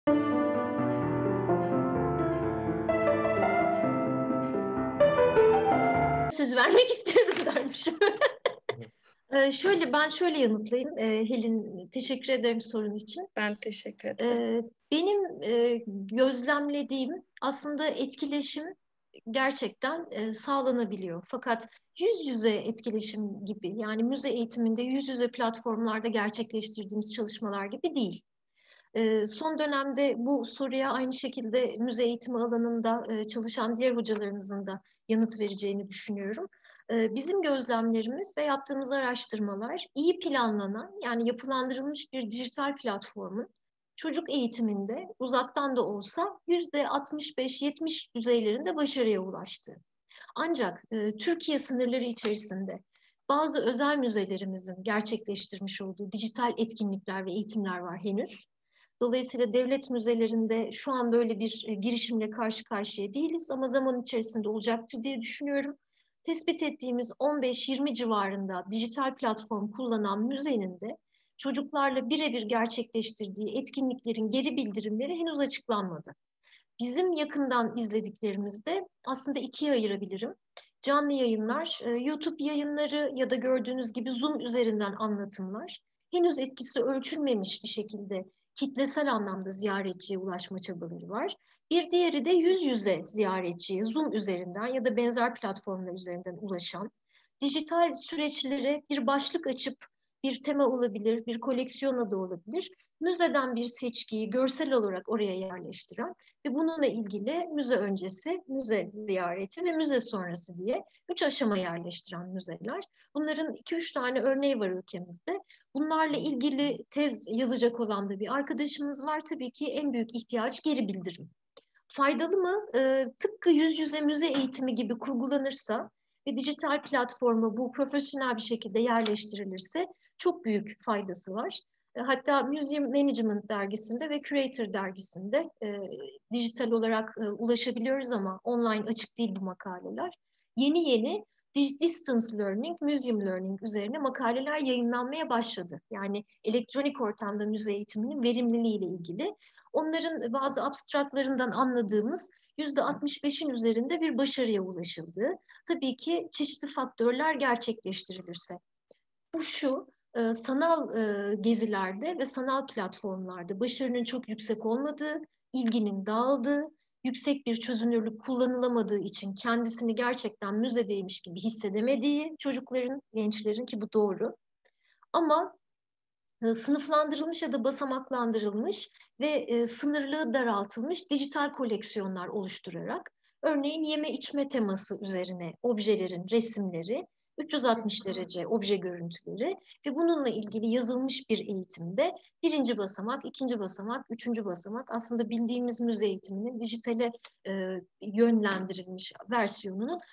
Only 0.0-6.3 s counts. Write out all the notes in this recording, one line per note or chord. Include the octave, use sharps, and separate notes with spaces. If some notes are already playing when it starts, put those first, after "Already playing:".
A2 D4
B3
B3
B2
E2
G3
F3 F4
C3
D2
E4
A2
E3
A2 E5
D5
A2
E5
G3
F5
E3 E5
C3
C3
C3
G3
C2
E2 D5
B4
E2
A4
E2
G5
C3 F5
D2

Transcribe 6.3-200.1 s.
söz vermek istiyorum dermişim. Ee, şöyle ben şöyle yanıtlayayım. Ee, Helin teşekkür ederim sorun için. Ben teşekkür ederim. Ee, benim e, gözlemlediğim aslında etkileşim gerçekten e, sağlanabiliyor. Fakat yüz yüze etkileşim gibi yani müze eğitiminde yüz yüze platformlarda gerçekleştirdiğimiz çalışmalar gibi değil. E, son dönemde bu soruya aynı şekilde müze eğitimi alanında e, çalışan diğer hocalarımızın da yanıt vereceğini düşünüyorum. E, bizim gözlemlerimiz ve yaptığımız araştırmalar iyi planlanan yani yapılandırılmış bir dijital platformun çocuk eğitiminde uzaktan da olsa yüzde 65-70 düzeylerinde başarıya ulaştı. Ancak e, Türkiye sınırları içerisinde bazı özel müzelerimizin gerçekleştirmiş olduğu dijital etkinlikler ve eğitimler var henüz. Dolayısıyla devlet müzelerinde şu an böyle bir e, girişimle karşı karşıya değiliz ama zaman içerisinde olacaktır diye düşünüyorum. Tespit ettiğimiz 15-20 civarında dijital platform kullanan müzenin de çocuklarla birebir gerçekleştirdiği etkinliklerin geri bildirimleri henüz açıklanmadı. Bizim yakından izlediklerimizde aslında ikiye ayırabilirim. Canlı yayınlar, e, YouTube yayınları ya da gördüğünüz gibi Zoom üzerinden anlatımlar henüz etkisi ölçülmemiş bir şekilde kitlesel anlamda ziyaretçiye ulaşma çabaları var. Bir diğeri de yüz yüze ziyaretçiye Zoom üzerinden ya da benzer platformlar üzerinden ulaşan, dijital süreçlere bir başlık açıp bir tema olabilir, bir koleksiyon adı olabilir. Müzeden bir seçkiyi görsel olarak oraya yerleştiren ve bununla ilgili müze öncesi, müze ziyareti ve müze sonrası diye üç aşama yerleştiren müzeler. Bunların iki üç tane örneği var ülkemizde. Bunlarla ilgili tez yazacak olan da bir arkadaşımız var. Tabii ki en büyük ihtiyaç geri bildirim. Faydalı mı? Ee, tıpkı yüz yüze müze eğitimi gibi kurgulanırsa ve dijital platforma bu profesyonel bir şekilde yerleştirilirse çok büyük faydası var. E, hatta Museum Management dergisinde ve Curator dergisinde e, dijital olarak e, ulaşabiliyoruz ama online açık değil bu makaleler. Yeni yeni distance learning, museum learning üzerine makaleler yayınlanmaya başladı. Yani elektronik ortamda müze eğitiminin verimliliği ile ilgili. Onların bazı abstraklarından anladığımız %65'in üzerinde bir başarıya ulaşıldığı. Tabii ki çeşitli faktörler gerçekleştirilirse. Bu şu, e, sanal e, gezilerde ve sanal platformlarda başarının çok yüksek olmadığı, ilginin dağıldığı, yüksek bir çözünürlük kullanılamadığı için kendisini gerçekten müzedeymiş gibi hissedemediği çocukların, gençlerin ki bu doğru. Ama sınıflandırılmış ya da basamaklandırılmış ve e, sınırlığı daraltılmış dijital koleksiyonlar oluşturarak örneğin yeme içme teması üzerine objelerin resimleri 360 derece obje görüntüleri ve bununla ilgili yazılmış bir eğitimde birinci basamak, ikinci basamak, üçüncü basamak aslında bildiğimiz müze eğitiminin dijitale e, yönlendirilmiş versiyonunun